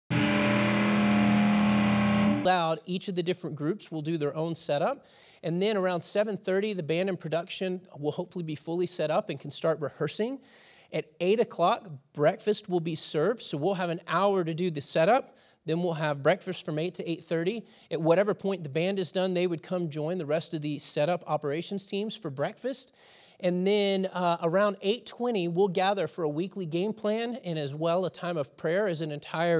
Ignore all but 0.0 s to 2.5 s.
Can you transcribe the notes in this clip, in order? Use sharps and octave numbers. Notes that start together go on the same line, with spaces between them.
G#3 D4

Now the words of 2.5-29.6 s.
out, each of the different groups will do their own setup. And then around 7:30, the band and production will hopefully be fully set up and can start rehearsing. At 8 o'clock, breakfast will be served. So we'll have an hour to do the setup. Then we'll have breakfast from 8 to 8:30. At whatever point the band is done, they would come join the rest of the setup operations teams for breakfast. And then uh, around 8:20, we'll gather for a weekly game plan and as well a time of prayer as an entire